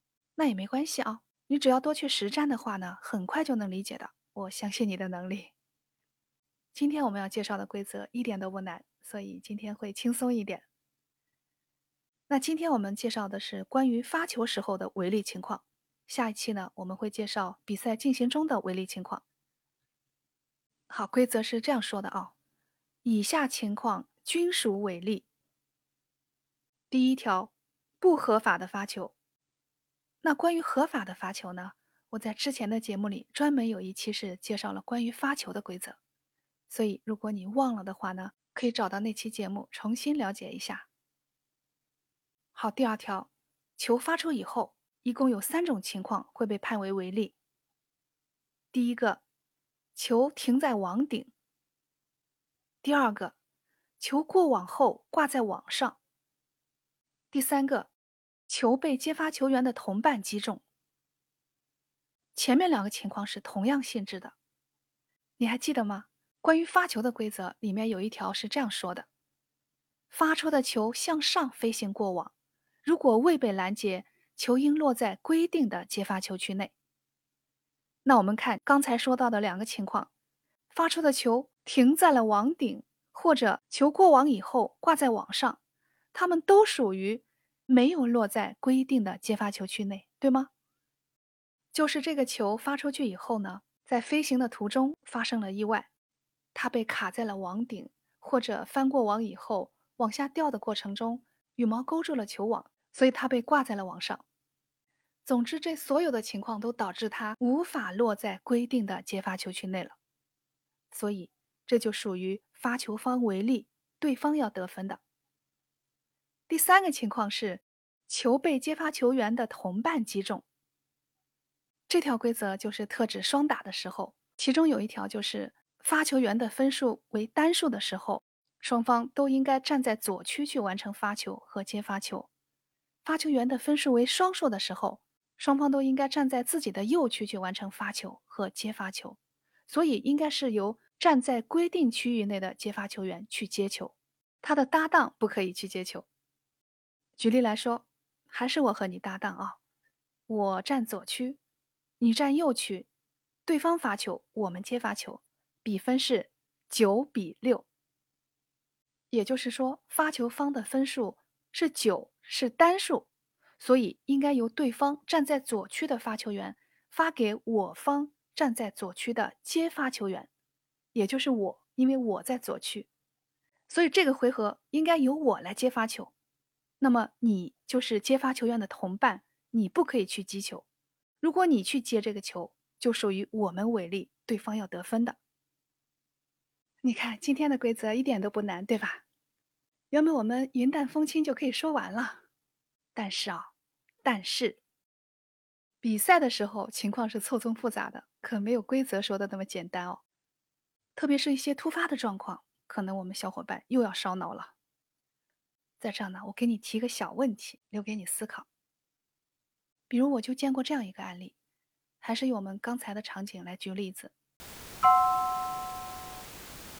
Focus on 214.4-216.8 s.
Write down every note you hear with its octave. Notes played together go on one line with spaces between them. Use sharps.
F#5 C6 E6